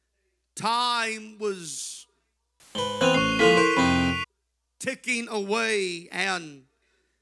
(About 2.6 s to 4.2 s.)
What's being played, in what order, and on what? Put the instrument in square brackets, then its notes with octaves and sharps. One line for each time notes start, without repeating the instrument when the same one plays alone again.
[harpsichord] G#2 B4 [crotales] G7
[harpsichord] E3 B3 C4 [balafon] C5 [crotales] F#6 D#7 F7
[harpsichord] A1 [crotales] C#6 F#6 C7
[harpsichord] F3 G#3 A#3 [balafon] E4 A4 [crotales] B6 D#7 F7
[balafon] E4 A#4 [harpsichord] C5 [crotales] D7
[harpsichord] F2 C3 D#4 [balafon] B5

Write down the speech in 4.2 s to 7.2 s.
ticking away, and